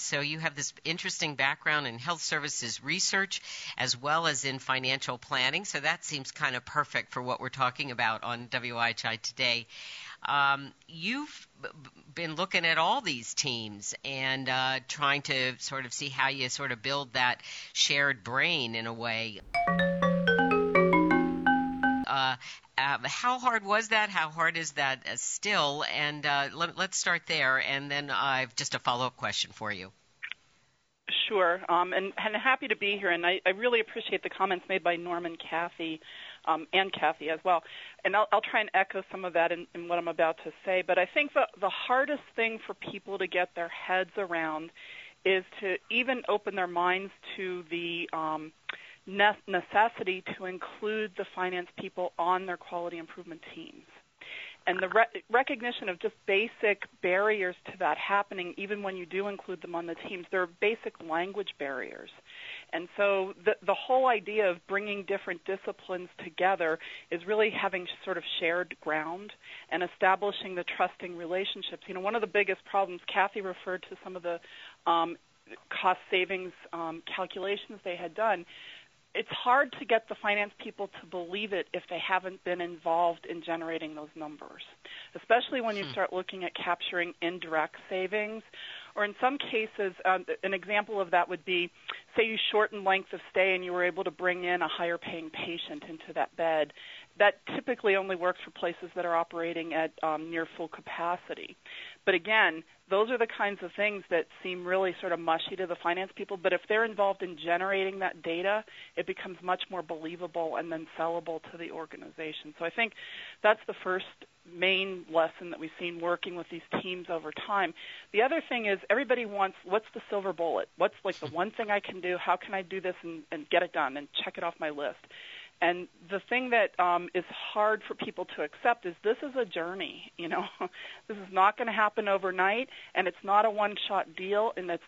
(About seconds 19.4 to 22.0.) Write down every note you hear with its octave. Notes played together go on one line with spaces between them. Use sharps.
F5
F3
C#5
F3 C5
A#4
C4
G#4
F3 F#4
D#4
C4 F4
C4
C4